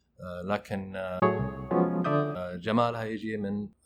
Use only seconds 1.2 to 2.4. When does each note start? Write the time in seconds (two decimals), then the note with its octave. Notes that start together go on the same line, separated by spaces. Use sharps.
1.22 A2 F#3 A3 G#4 C#5
1.39 C2
1.71 F3 F#3 G#3 B3 C#4 F4
2.04 D3 D5 E5 D#6 G6